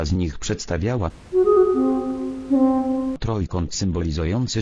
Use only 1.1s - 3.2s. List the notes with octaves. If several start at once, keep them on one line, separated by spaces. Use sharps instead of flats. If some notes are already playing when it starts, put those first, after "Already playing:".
F#4
G#4
F#4
C4
C#4
C4